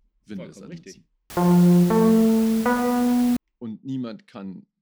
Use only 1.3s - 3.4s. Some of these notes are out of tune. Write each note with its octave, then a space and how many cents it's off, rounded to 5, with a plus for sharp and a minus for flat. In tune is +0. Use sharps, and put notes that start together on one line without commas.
F3 +15
A3 +25
B3 -15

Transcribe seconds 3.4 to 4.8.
Und niemand kann